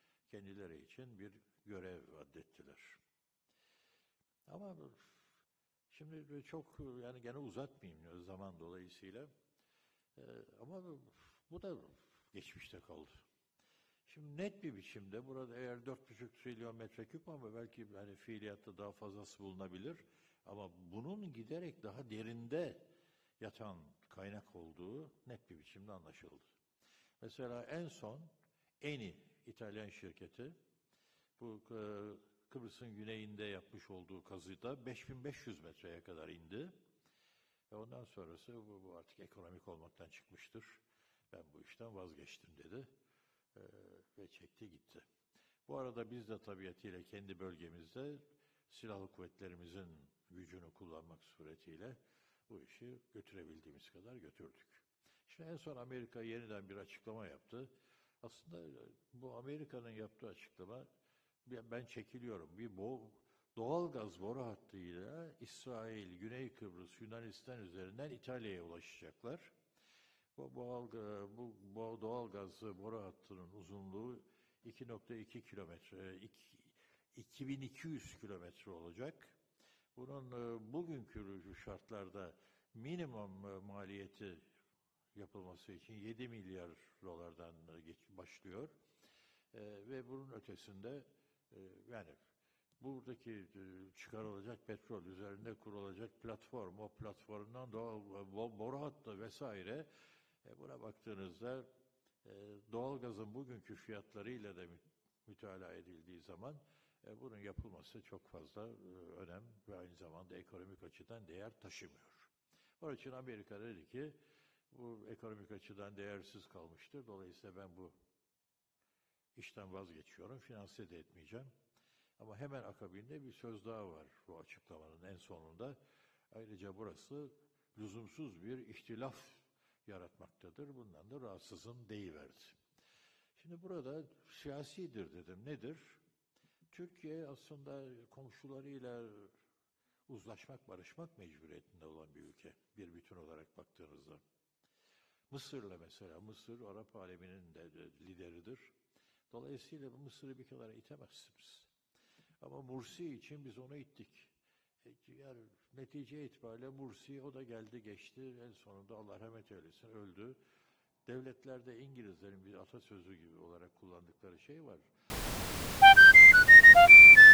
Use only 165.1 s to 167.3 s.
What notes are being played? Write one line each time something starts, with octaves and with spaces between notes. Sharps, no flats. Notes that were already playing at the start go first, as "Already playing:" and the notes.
G5
G6
C7
F#6
A#6
A#6
F5
D7
A6